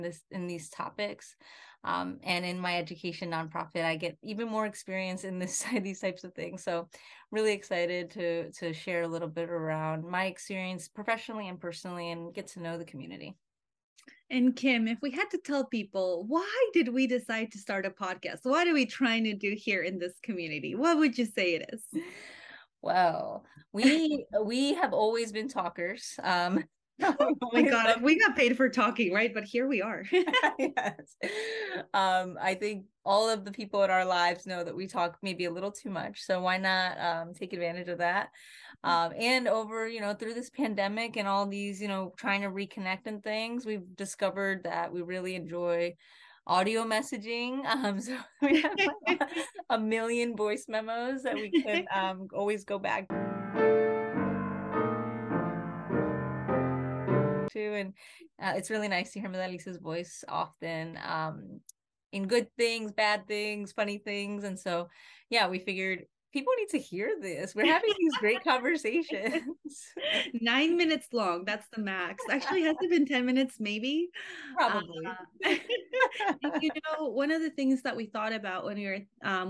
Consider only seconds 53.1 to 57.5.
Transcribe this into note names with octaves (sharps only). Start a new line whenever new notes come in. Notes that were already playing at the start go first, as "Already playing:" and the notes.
Already playing: A#1 A2 G3
A2 A3 D4 F4 A4
G1 G2 D#3
A#2 A3 D#4 A4
A1 A2 F3
F1 D#2 D#3 G3
F2 C3 F3 C4 G4
D#2 D3 G3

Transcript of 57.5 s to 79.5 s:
to, and uh, it's really nice to hear Medaliz's voice often. Um, in good things, bad things, funny things. And so, yeah, we figured people need to hear this. We're having these great conversations. Nine minutes long. That's the max. Actually, has it been 10 minutes? Maybe. Probably. Uh, you know, one of the things that we thought about when we were, um,